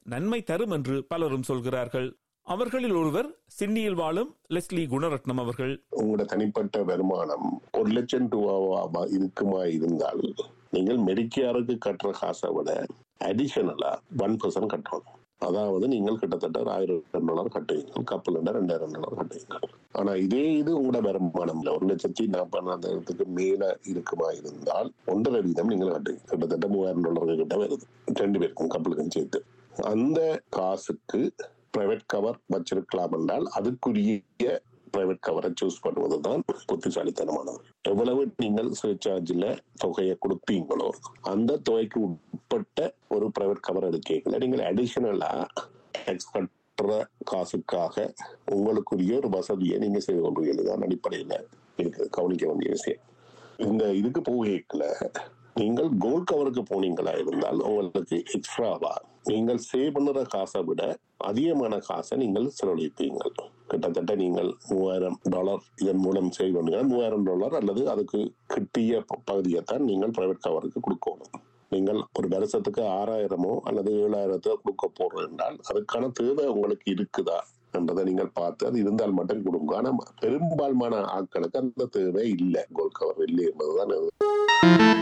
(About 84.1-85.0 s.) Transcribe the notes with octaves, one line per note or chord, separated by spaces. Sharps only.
G#4
A#5 E6
F3 E4
A3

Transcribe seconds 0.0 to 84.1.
நன்மை தரும் என்று பலரும் சொல்கிறார்கள். அவர்களில் ஒருவர் சிட்னியில் வாழும் லெஸ்லி குணரட்னம் அவர்கள். உங்களோட தனிப்பட்ட வருமானம் ஒரு லட்சம் ரூபாவா இருக்குமா இருந்தால் நீங்கள் மெடிக்கேருக்கு கட்டுற காசை விட அடிஷனலா ஒன் பர்சன்ட் கட்டணும். அதாவது நீங்கள் கிட்டத்தட்ட ஒரு ஆயிரம் டாலர் கட்டுவீங்க கப்பல் ரெண்டாயிரம் டாலர் கட்டுவீங்க ஆனா இதே இது உங்களோட வருமானம் இல்லை. ஒரு லட்சத்தி நாற்பதாயிரத்துக்கு மேல இருக்குமா இருந்தால் ஒன்றரை வீதம் நீங்கள் கட்டுவீங்க கிட்டத்தட்ட மூவாயிரம் டாலர் கிட்ட வருது. ரெண்டு பேருக்கும் கப்பலுக்கும் சேர்த்து. அந்த காசுக்கு பிரைவேட் கவர் வச்சிருக்கலாம் என்றால் அதுக்குரிய பிரைவேட் கவரை சூஸ் பண்ணுவதுதான் புத்திசாலித்தனமானது. எவ்வளவு நீங்கள் சர்சார்ஜில் தொகையை கொடுப்பீங்களோ அந்த தொகைக்கு உட்பட்ட ஒரு பிரைவேட் கவர் எடுக்கல நீங்கள் அடிஷனலா டேக்ஸ் கட்டுற காசுக்காக உங்களுக்குரிய ஒரு வசதியை நீங்க செய்து கொள்வீங்க தான் அடிப்படையில் இருக்கு கவனிக்க வேண்டிய விஷயம். இந்த இதுக்கு போகல நீங்கள் கோல்ட் கவருக்கு போனீங்களா இருந்தால் உங்களுக்கு எக்ஸ்ட்ராவா நீங்கள் சேவ் பண்ணுற காசை விட அதிகமான காசை நீங்கள் செலவழிப்பீங்க கிட்டத்தட்ட நீங்கள் மூவாயிரம் டாலர் இதன் மூலம் சேவ் பண்ணுங்கள் மூவாயிரம் டாலர் அல்லது அதுக்கு கிட்டிய பகுதியை தான் நீங்கள் பிரைவேட் கவருக்கு கொடுக்கணும் நீங்கள் ஒரு வருஷத்துக்கு ஆறாயிரமோ அல்லது ஏழாயிரத்தோ கொடுக்க போறோம் என்றால் அதுக்கான தேவை உங்களுக்கு இருக்குதா? என்றதை நீங்கள் பார்த்து அது இருந்தால் மட்டும் கொடுங்க. ஆனால் பெரும்பான்மையான ஆட்களுக்கு அந்த தேவை இல்லை. கோல் கவர் இல்லை என்பதுதான்